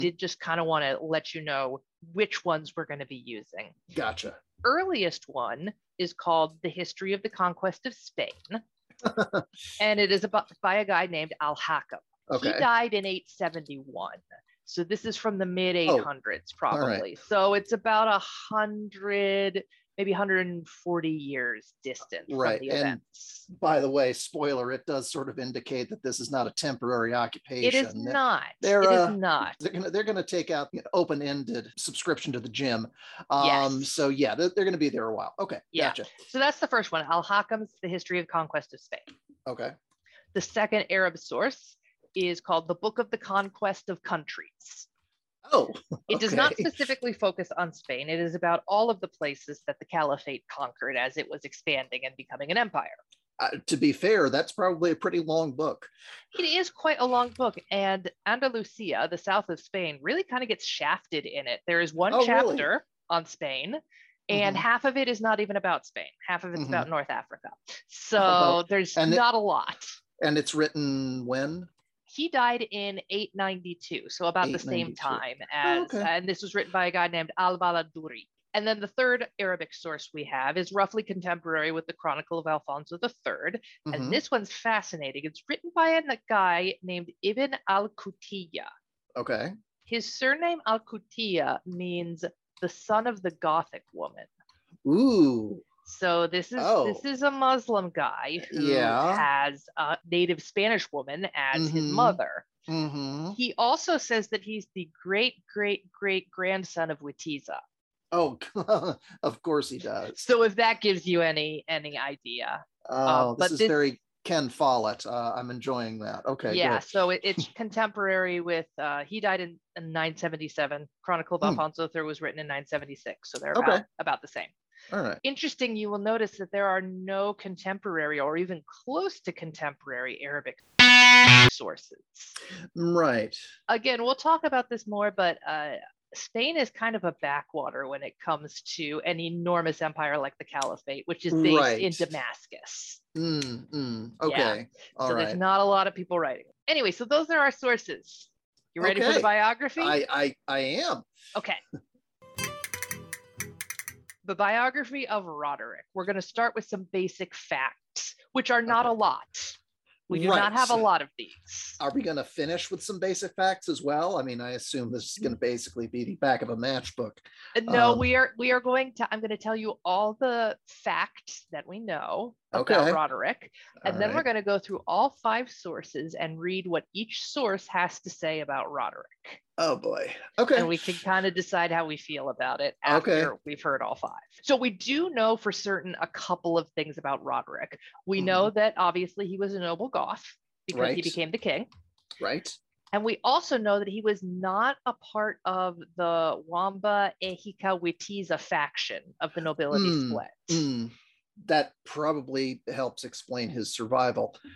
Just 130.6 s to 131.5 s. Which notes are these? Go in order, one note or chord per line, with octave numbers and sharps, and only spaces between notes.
B3
B2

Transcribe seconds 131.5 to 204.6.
sources. Right. Again, we'll talk about this more, but uh, Spain is kind of a backwater when it comes to an enormous empire like the Caliphate, which is based Right. in Damascus. Mm, mm, okay. All so right. there's not a lot of people writing. Anyway, so those are our sources. You ready for the biography? I, I I am. Okay. the biography of Roderick. We're going to start with some basic facts, which are not Okay. a lot. We do Right. not have a lot of these. Are we going to finish with some basic facts as well? I mean, I assume this is going to basically be the back of a matchbook. No, Um, we are we are going to I'm going to tell you all the facts that we know about Okay. Roderick and All then we're going to go through all five sources and read what each source has to say about Roderick. Oh boy. Okay. And we can kind of decide how we feel about it after Okay. we've heard all five. So we do know for certain a couple of things about Roderick. We Mhm. know that obviously he was a noble Goth because he became the king. right. And we also know that he was not a part of the Wamba Ehika Witiza faction of the nobility Mm, split. Mm, that probably helps explain his survival.